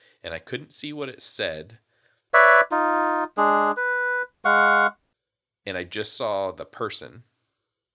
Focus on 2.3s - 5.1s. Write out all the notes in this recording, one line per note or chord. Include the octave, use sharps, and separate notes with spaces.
B4 C#5 D5 E5
D#4 F4
G#3 D4 G#4
B4
G#3 F5 F#5 C#6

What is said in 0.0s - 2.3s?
and i couldn't see what it said